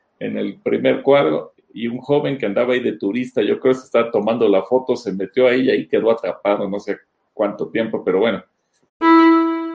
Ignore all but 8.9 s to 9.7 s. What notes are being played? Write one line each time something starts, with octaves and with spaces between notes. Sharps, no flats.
E4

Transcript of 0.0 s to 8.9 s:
en el primer cuadro y un joven que andaba ahí de turista, yo creo que se estaba tomando la foto, se metió ahí y ahí quedó atrapado, no sé cuánto tiempo, pero bueno,